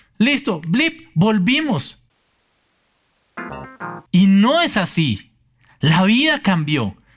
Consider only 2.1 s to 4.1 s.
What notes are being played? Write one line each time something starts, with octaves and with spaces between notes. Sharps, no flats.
F3 G#3 A3 B3 E4 F4
C#2 C3 G#3 A5 A#5
C4
A#2 D#3 F3 G#3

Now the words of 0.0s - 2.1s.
Listo, blip, volvimos.